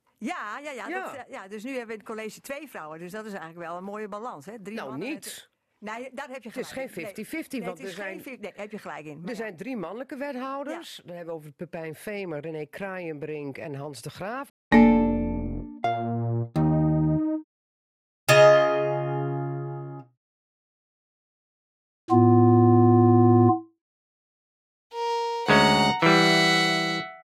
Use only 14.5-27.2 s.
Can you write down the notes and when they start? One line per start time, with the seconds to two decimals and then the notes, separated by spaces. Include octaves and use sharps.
14.72 F1 A#3 D4 A4
15.84 A#2 F5
16.56 D#2 D#4
18.29 C#3 F4 D#5
22.11 A2 B3 F4
24.94 A#4
25.48 D2 G#3 C#4 F#5 A#5
26.02 E3 G3 E5 F#5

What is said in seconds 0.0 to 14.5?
Ja, ja, ja, Ja. dat, eh, ja. Dus nu hebben we in het college twee vrouwen. Dus dat is eigenlijk wel een mooie balans. Hè? Drie Nou, niet. Nee, daar heb je Het is gelijk geen in. 50-50, Nee, want er zijn- 50 Nee, heb je gelijk in. Er ja. zijn drie mannelijke wethouders. Dan hebben we over Pepijn Vemer, René Kraaienbrink en Hans de Graaf.